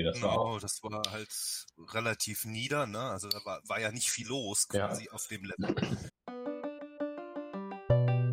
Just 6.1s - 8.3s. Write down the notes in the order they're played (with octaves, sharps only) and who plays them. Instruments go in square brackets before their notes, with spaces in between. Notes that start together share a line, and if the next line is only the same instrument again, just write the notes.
[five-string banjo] B3
D4
D4
D4
D4
F4
D4
G3
G4
[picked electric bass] B2 [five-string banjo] D5
[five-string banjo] G4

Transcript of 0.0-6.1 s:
Das war Genau, das war halt relativ nieder, ne? Also da war, war ja nicht viel los Ja. quasi auf dem Level.